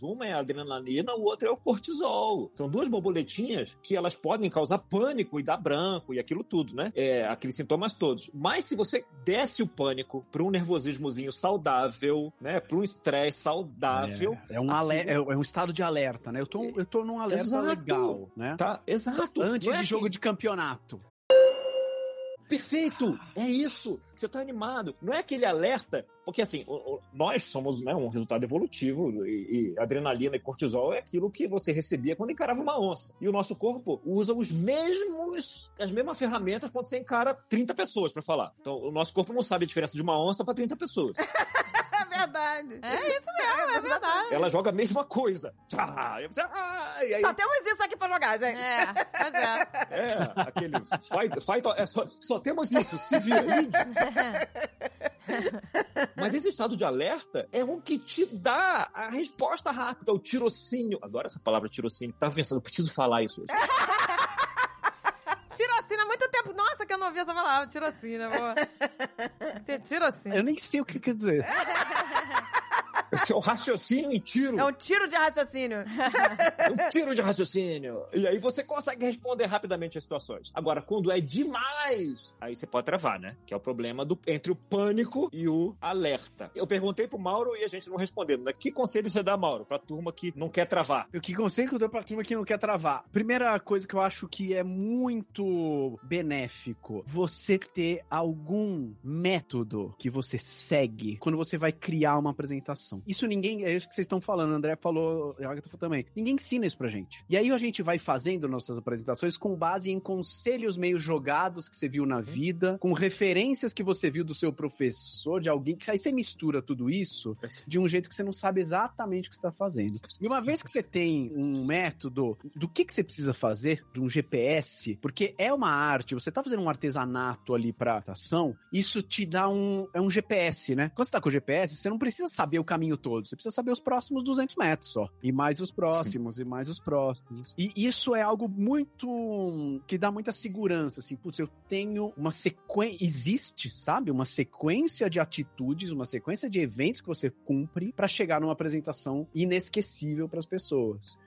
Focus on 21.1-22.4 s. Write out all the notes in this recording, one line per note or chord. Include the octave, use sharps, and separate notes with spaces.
C5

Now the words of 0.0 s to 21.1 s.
Uma é a adrenalina, o outro é o cortisol. São duas borboletinhas que elas podem causar pânico e dar branco e aquilo tudo, né? É, aqueles sintomas todos. Mas se você desce o pânico para um nervosismozinho saudável, né? Para um estresse saudável, É, é um ale- é, é um estado de alerta, né? Eu tô, eu tô num alerta Exato. legal, né? tá? Exato. Antes é de jogo que- de campeonato.